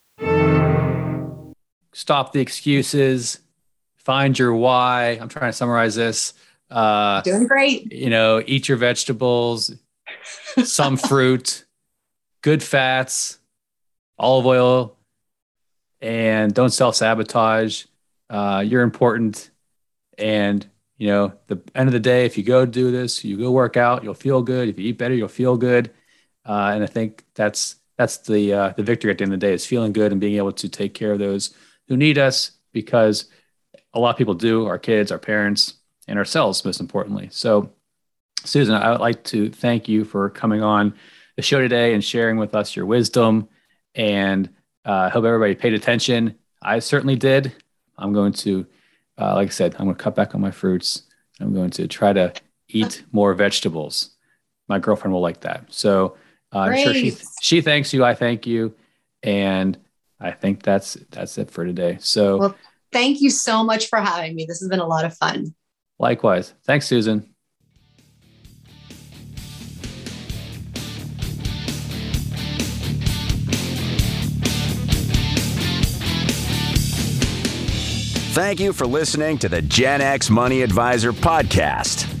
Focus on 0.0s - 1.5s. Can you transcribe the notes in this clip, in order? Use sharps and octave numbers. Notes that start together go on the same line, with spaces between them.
F2 C3 D#3 A4